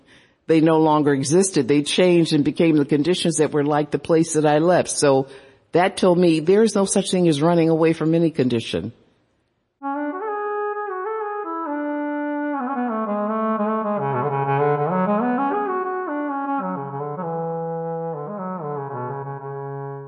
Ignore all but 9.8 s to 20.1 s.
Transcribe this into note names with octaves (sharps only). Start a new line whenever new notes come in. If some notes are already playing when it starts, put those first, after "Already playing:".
C#4
D4
F#4
A4
G#4
G#4
F#4
A4
G#4
E4
D4
C#4
B3
C#4
B3
A3
G#3
A3
G#3
A3
G#3
C#3
B2
D3
C#3
C#3
D3
D3
F#3
G#3
B3
C#4
G#4
F#4
F#4
D4
C#4
C#4
F#3
C#3
C#3
D3
F#3
E3
D3
G#3
F#3
D3
C#3
C#3
B2
C#3
C#3
C#3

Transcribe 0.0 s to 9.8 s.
they no longer existed. They changed and became the conditions that were like the place that I left. So that told me there is no such thing as running away from any condition.